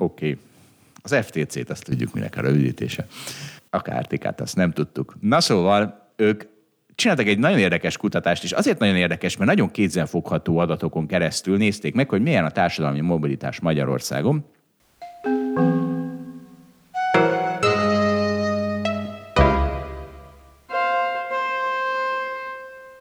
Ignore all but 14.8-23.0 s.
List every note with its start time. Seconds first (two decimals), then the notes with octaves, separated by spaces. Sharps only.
15.02 F5
15.24 C4 G#4
15.57 E3 F#3 B3 C4
16.94 F#5
17.14 E3 F#3 A#4 C5
17.63 G2 G#3 D#5 E6
18.85 E5
19.36 C#2 E4 G4 B4 D#5 F5
20.70 C5 F5
21.32 C5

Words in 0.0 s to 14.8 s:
Oké. Okay. Az FTC-t azt tudjuk, minek a rövidítése. A KRTK-t azt nem tudtuk. Na szóval ők csináltak egy nagyon érdekes kutatást, és azért nagyon érdekes, mert nagyon kézzelfogható adatokon keresztül nézték meg, hogy milyen a társadalmi mobilitás Magyarországon.